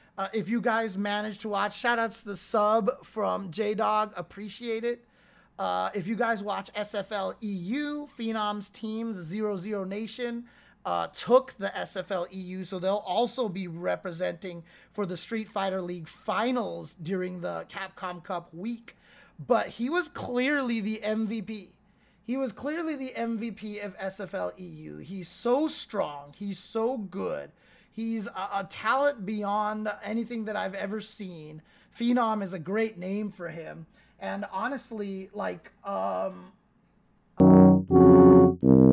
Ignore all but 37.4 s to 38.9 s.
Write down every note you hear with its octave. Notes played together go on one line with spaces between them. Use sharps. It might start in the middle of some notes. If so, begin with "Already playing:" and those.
Already playing: F#2 D#3 F#3
F2 C#3 F#3 C#4 F#4
C2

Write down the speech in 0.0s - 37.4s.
uh, if you guys managed to watch, shout outs to the sub from J Dog, appreciate it. Uh, if you guys watch SFL EU, Phenom's team, the Zero Zero Nation, uh, took the SFL EU, so they'll also be representing for the Street Fighter League finals during the Capcom Cup week. But he was clearly the MVP. He was clearly the MVP of SFL EU. He's so strong. He's so good. He's a, a, talent beyond anything that I've ever seen. Phenom is a great name for him. And honestly, like, um, uh,